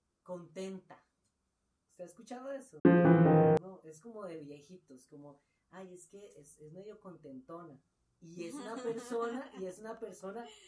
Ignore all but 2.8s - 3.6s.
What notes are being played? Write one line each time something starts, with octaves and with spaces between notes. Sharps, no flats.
F3
E3
D#3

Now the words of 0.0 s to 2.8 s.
contenta. ¿Usted ha escuchado eso?